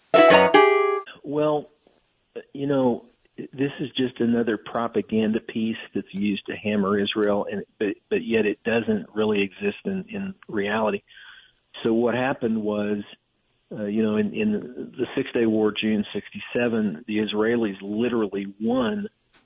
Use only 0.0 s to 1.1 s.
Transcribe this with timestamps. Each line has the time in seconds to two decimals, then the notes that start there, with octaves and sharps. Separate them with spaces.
0.14 E4 F#4 A#4 B4 E5
0.30 F#2 B4 C#5 D#5 A#5
0.54 G4 G#4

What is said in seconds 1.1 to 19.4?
well, you know, this is just another propaganda piece that's used to hammer Israel, and but but yet it doesn't really exist in in reality. So what happened was uh, you know, in, in the Six Day War, June '67, the Israelis literally won